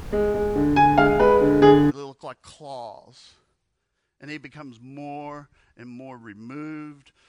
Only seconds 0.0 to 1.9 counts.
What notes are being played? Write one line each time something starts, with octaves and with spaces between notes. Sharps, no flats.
G#3
G#3
D3
D3 G#5
G#3 F5
G#3 B4
D3
D3 G#4